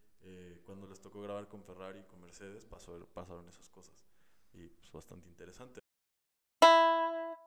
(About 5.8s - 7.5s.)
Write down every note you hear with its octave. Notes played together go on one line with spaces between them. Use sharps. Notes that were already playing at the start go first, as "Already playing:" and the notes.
E4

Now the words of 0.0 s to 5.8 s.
eh, cuando les tocó grabar con Ferrari y con Mercedes, pasó, pasaron esas cosas. Y pues bastante interesante.